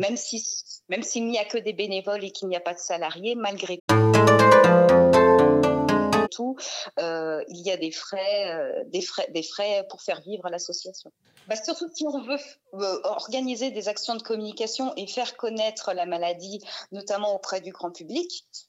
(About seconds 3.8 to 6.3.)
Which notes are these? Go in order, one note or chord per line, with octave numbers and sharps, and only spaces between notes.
A2
G#3 E5
D5
G#3 C5
B4 D5
F3
F2
A3 A4 C5
D3
D4
G#3
A3 G#4